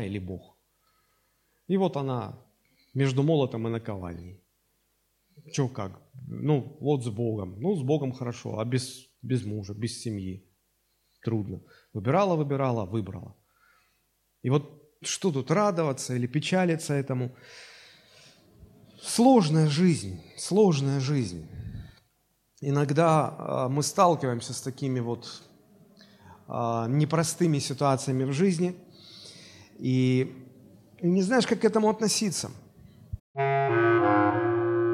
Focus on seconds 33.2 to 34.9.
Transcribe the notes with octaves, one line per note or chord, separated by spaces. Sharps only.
C#3
A#2
G#2
A#2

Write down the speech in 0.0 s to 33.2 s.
или Бог. И вот она между молотом и наковальней. Че как? Ну, вот с Богом. Ну, с Богом хорошо, а без, без мужа, без семьи. Трудно. Выбирала, выбирала, выбрала. И вот что тут радоваться или печалиться этому? Сложная жизнь, сложная жизнь. Иногда а, мы сталкиваемся с такими вот а, непростыми ситуациями в жизни, и не знаешь, как к этому относиться.